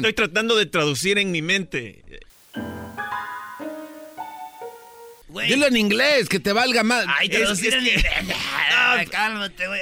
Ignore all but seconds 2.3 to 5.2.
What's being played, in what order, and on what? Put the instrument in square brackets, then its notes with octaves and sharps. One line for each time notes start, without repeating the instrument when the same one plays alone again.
[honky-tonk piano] F1 A2 D4 G6 F#7
G#5 D6 D#6 F#6 G#6 A6
B5 C6 D#6 F6 A6 A#6
D4 D#4
F#5 A5
A#4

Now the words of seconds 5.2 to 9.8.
Dilo en inglés, que te valga más. Ay, te Es- lo es tiran que- Ah, Cálmate, güey.